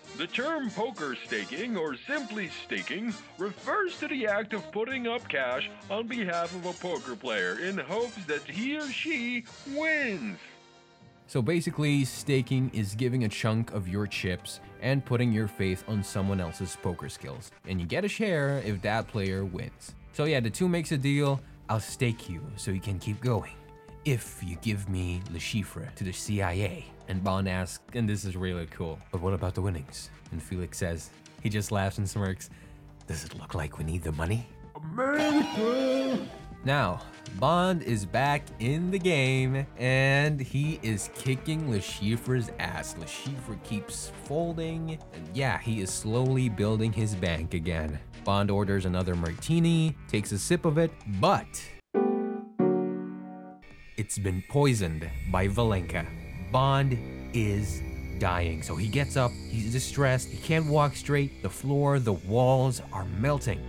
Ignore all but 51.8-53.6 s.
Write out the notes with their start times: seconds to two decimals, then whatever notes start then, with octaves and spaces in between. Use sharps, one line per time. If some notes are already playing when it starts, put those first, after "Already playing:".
51.94 G3 A3 B3 G4
52.59 D3 F#3 A#3 F#4